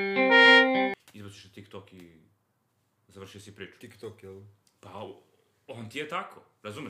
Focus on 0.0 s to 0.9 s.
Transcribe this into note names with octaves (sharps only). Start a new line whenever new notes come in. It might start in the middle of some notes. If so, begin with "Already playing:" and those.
Already playing: G3
C4
A#4
C4
G3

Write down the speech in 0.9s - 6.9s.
izbaciš na TikTok i završio si priču. TikTok, jel? Pa, on ti je tako, razumeš?